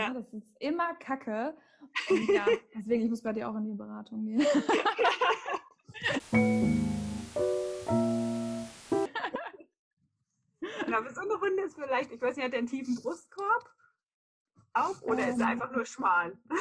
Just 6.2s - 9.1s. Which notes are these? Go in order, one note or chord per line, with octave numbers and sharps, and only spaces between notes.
A2 B4 F#5 C#7
D#2 G#2
F#4 B4 D5
A#2 E5 A#5
E4 G4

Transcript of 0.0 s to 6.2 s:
Ja. Ne? Das ist immer Kacke. Und ja, deswegen, ich muss bei dir auch in die Beratung gehen.